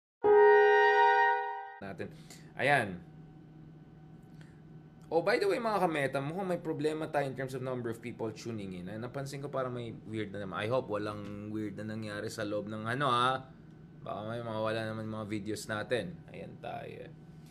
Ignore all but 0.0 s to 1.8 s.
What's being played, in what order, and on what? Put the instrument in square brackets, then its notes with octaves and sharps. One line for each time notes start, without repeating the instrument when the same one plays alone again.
[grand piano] G#4 [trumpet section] B4 G5 A#5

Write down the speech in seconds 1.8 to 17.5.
natin. Ayan. Oh, by the way, mga kameta, mukhang may problema tayo in terms of number of people tuning in. Ay, napansin ko parang may weird na naman. I hope walang weird na nangyari sa loob ng ano ha. Baka may mawala naman mga videos natin. Ayan tayo.